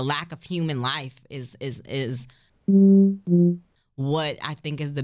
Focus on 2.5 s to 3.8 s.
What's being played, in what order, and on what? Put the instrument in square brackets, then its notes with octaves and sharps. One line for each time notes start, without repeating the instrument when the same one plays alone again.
[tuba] G3
F3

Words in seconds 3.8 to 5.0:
what I think is the